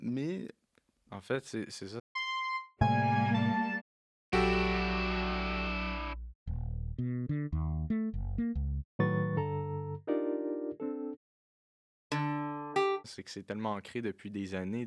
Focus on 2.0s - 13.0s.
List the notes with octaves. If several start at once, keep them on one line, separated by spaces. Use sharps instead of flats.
C6
A2 C3 G3 A3 A#3 G#5
A5
A#1 F#3 D4 E4 F#4 G4 A4
D#1
B2
D3
D#2
A3
F#1
A#3
C#2
A2 D#3 F#3 B4 C#6 A6
G2 D3 A4 A#5
D4 D#4 F4 G4 A#4 D5
C4 D4 A4
D3
G4